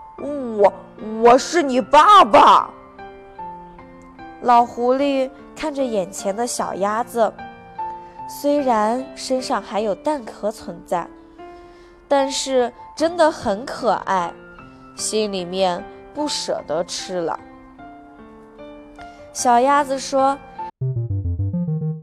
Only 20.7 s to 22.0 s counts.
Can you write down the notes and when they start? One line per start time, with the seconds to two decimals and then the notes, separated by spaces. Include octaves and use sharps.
20.81 C3
20.96 A#2
21.10 G2
21.24 F2
21.39 G2
21.53 F3
21.67 D#3
21.81 D#3